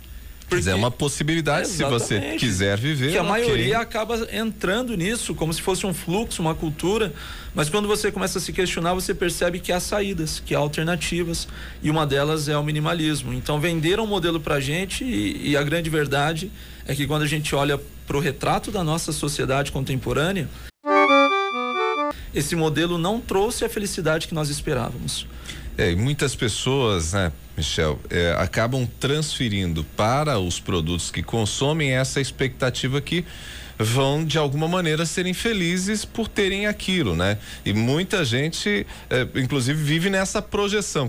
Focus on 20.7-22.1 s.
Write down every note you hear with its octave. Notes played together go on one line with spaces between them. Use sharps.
D4 G4
C#6
C#4 D6
G4
B3
F#4 A4
D4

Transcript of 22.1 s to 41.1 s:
esse modelo não trouxe a felicidade que nós esperávamos. É, e muitas pessoas, né, Michel, é, acabam transferindo para os produtos que consomem essa expectativa que vão de alguma maneira serem felizes por terem aquilo, né? E muita gente, é, inclusive, vive nessa projeção.